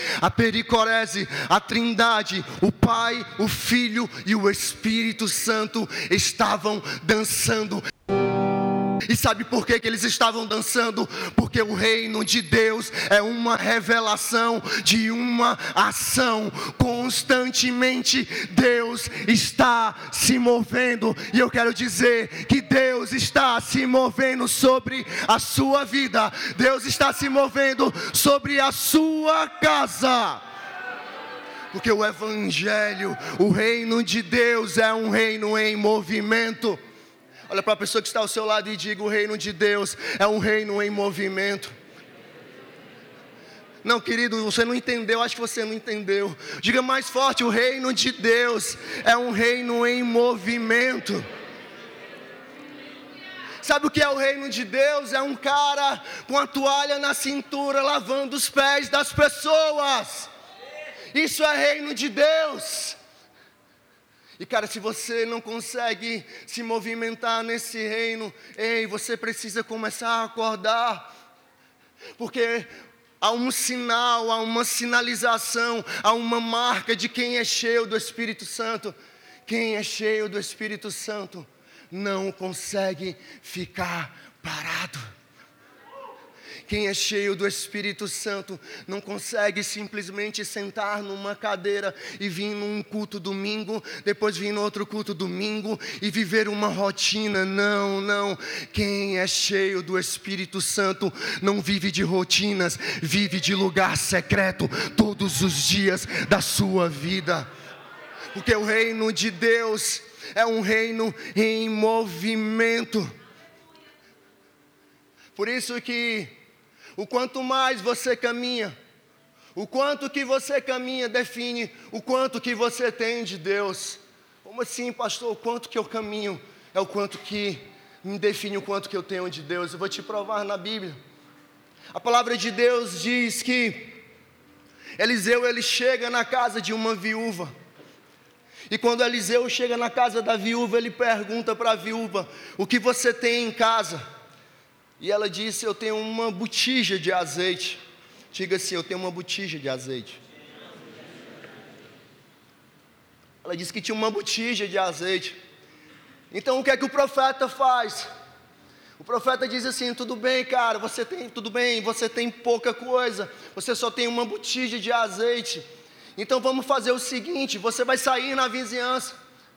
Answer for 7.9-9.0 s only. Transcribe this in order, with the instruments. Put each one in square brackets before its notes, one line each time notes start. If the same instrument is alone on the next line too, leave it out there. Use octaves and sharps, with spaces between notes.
[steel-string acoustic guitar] B2 D#3 G3 B3 G4